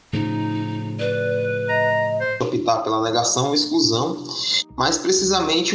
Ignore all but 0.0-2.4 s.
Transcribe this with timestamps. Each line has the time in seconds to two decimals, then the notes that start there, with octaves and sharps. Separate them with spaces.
0.13 A2 C#3 F3 D#4
0.99 B4 D5
1.69 D#5 A#5
2.20 C5